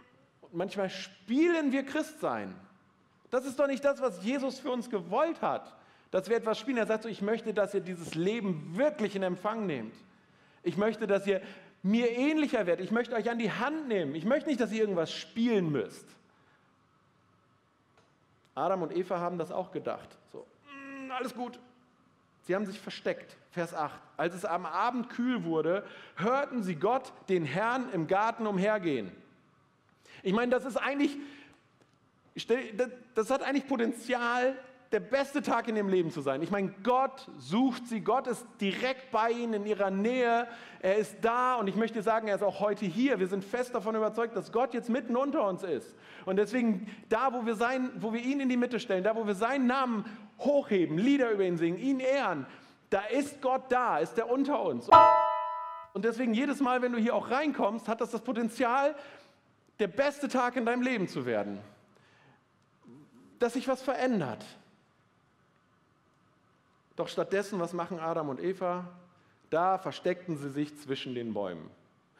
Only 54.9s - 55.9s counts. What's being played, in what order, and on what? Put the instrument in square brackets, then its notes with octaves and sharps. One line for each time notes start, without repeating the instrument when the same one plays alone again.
[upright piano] D#5 E5 A5 B5 D#6 E6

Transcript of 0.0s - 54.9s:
Und manchmal spielen wir Christsein. Das ist doch nicht das, was Jesus für uns gewollt hat. Dass wir etwas spielen. Er sagt so, ich möchte, dass ihr dieses Leben wirklich in Empfang nehmt. Ich möchte, dass ihr mir ähnlicher werdet. Ich möchte euch an die Hand nehmen. Ich möchte nicht, dass ihr irgendwas spielen müsst. Adam und Eva haben das auch gedacht. So, alles gut, Sie haben sich versteckt. Vers 8. Als es am Abend kühl wurde, hörten sie Gott, den Herrn, im Garten umhergehen. Ich meine, das ist eigentlich, das hat eigentlich Potenzial, der beste Tag in ihrem Leben zu sein. Ich meine, Gott sucht sie, Gott ist direkt bei ihnen, in ihrer Nähe, er ist da und ich möchte sagen, er ist auch heute hier. Wir sind fest davon überzeugt, dass Gott jetzt mitten unter uns ist. Und deswegen, da, wo wir, sein, wo wir ihn in die Mitte stellen, da, wo wir seinen Namen hochheben, Lieder über ihn singen, ihn ehren, da ist Gott da, ist er unter uns.